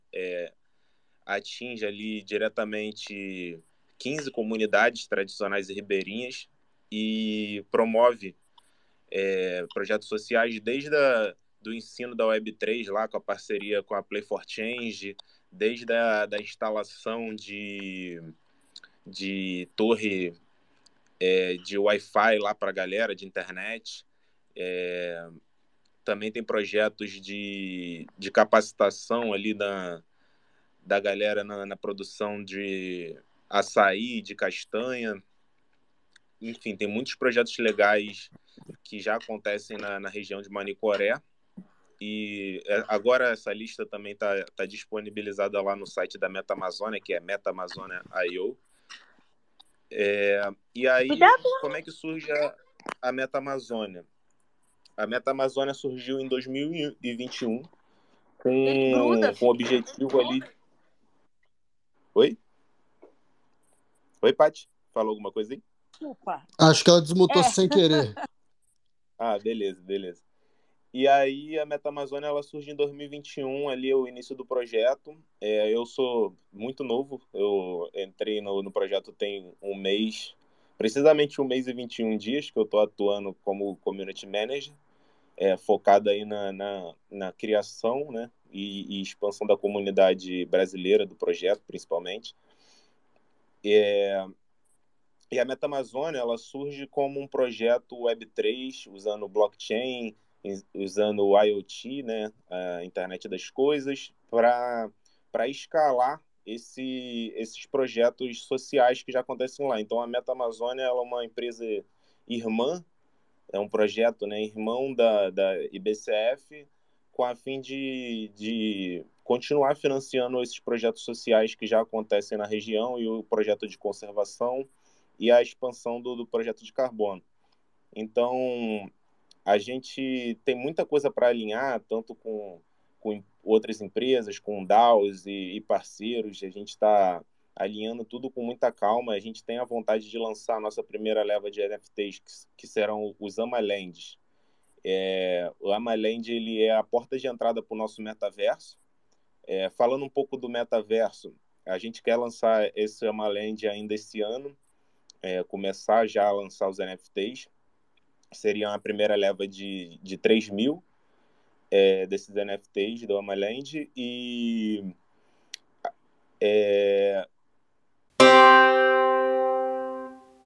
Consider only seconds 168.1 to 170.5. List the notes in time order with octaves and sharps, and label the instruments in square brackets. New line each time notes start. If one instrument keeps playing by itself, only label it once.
[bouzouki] C4 G4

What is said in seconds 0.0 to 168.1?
é, atinge ali diretamente 15 comunidades tradicionais e ribeirinhas e promove é, projetos sociais desde a, do ensino da Web3 lá com a parceria com a Play for Change, desde a da instalação de, de torre é, de Wi-Fi lá para a galera, de internet. É, também tem projetos de, de capacitação ali da, da galera na, na produção de açaí, de castanha. Enfim, tem muitos projetos legais que já acontecem na, na região de Manicoré. E é, agora essa lista também está tá disponibilizada lá no site da Meta Amazônia, que é MetaAmazônia.io. É, e aí, como é que surge a, a Meta Amazônia? A Meta Amazônia surgiu em 2021 com, com o objetivo ali. Oi? Oi, Paty? Falou alguma coisa aí? Opa. Acho que ela desmutou é. sem querer. Ah, beleza, beleza. E aí a Meta Amazônia ela surge em 2021, ali é o início do projeto. É, eu sou muito novo, eu entrei no, no projeto tem um mês, precisamente um mês e 21 dias que eu estou atuando como Community Manager, é, focado aí na, na, na criação né, e, e, expansão da comunidade brasileira do projeto, principalmente. É, e a Meta ela surge como um projeto Web3, usando blockchain, usando IoT, né, a internet das coisas, para escalar esse, esses projetos sociais que já acontecem lá. Então, a Meta Amazônia é uma empresa irmã, é um projeto né, irmão da, da IBCF, com a fim de, de continuar financiando esses projetos sociais que já acontecem na região e o projeto de conservação e a expansão do, do projeto de carbono. Então, a gente tem muita coisa para alinhar, tanto com, com outras empresas, com DAOs e, e parceiros. A gente está alinhando tudo com muita calma. A gente tem a vontade de lançar a nossa primeira leva de NFTs, que, que serão os Amalands. É, o Amaland ele é a porta de entrada para o nosso metaverso. É, falando um pouco do metaverso, a gente quer lançar esse Amaland ainda esse ano, é, começar já a lançar os NFTs seria a primeira leva de, de 3 mil é, desses NFTs do Amaland e é,